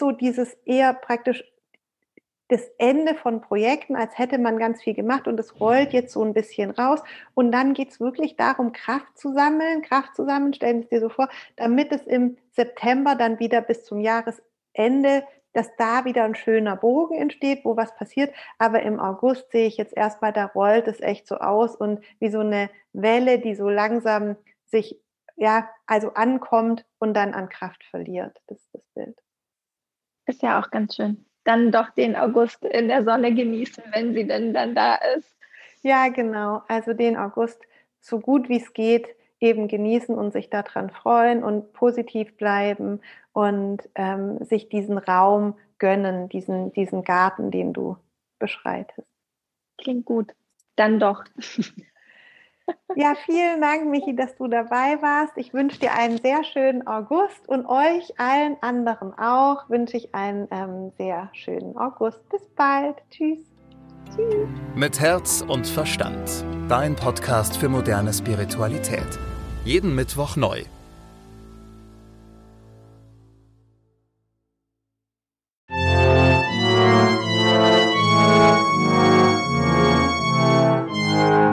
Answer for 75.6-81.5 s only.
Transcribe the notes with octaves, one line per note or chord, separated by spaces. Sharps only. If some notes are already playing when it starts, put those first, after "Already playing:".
F2 C3 F3 A5
A5
A2 F#3 A#3 B5
C6
A2 F3 A3 B5
B5
A2 E3 G#3 C#6
G#2 D#3 F#3 A#3
E2 C#3 F3 A#3
C3 E3 A3
G#2 D#3 G#3 C6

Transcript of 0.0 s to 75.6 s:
so dieses eher praktisch das Ende von Projekten, als hätte man ganz viel gemacht und es rollt jetzt so ein bisschen raus. Und dann geht es wirklich darum, Kraft zu sammeln, Kraft zu sammeln, stellen Sie es dir so vor, damit es im September dann wieder bis zum Jahresende, dass da wieder ein schöner Bogen entsteht, wo was passiert. Aber im August sehe ich jetzt erstmal, da rollt es echt so aus und wie so eine Welle, die so langsam sich, ja, also ankommt und dann an Kraft verliert. Das ist das Bild. Ist ja auch ganz schön dann doch den August in der Sonne genießen, wenn sie denn dann da ist. Ja, genau. Also den August so gut wie es geht eben genießen und sich daran freuen und positiv bleiben und ähm, sich diesen Raum gönnen, diesen, diesen Garten, den du beschreitest. Klingt gut. Dann doch. Ja, vielen Dank, Michi, dass du dabei warst. Ich wünsche dir einen sehr schönen August und euch allen anderen auch wünsche ich einen ähm, sehr schönen August. Bis bald. Tschüss. Tschüss. Mit Herz und Verstand. Dein Podcast für moderne Spiritualität. Jeden Mittwoch neu.